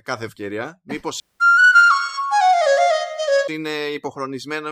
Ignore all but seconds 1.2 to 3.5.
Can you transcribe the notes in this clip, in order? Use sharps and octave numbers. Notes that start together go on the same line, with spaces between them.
F6
F#6
F6
C#6
G#5
F#5
F5
D#5
C#5
F5
D#5
D#5
C#5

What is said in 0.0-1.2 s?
κάθε ευκαιρία, μήπως